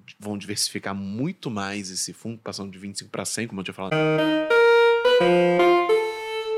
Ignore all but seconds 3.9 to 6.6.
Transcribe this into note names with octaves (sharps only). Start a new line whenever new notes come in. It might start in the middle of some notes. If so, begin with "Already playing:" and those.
D#3
D#4
A#4
B4
F3
F4
A4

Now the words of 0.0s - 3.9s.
vão diversificar muito mais esse fundo, passando de 25 para 100, como eu tinha falado